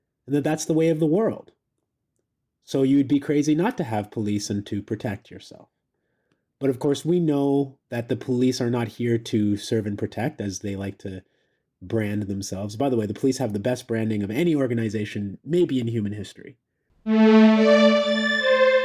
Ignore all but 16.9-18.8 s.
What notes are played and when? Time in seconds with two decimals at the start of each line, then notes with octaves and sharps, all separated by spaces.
17.05 A3
17.54 D5
17.97 A6
18.39 C5